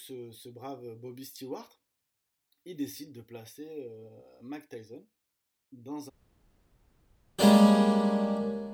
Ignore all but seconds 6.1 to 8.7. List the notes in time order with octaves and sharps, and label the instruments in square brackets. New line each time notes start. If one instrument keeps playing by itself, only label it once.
[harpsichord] G3 G#3 A#3 C#4 D4 G4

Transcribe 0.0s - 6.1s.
ce, brave Bobby Stewart, il décide de placer Mike Tyson dans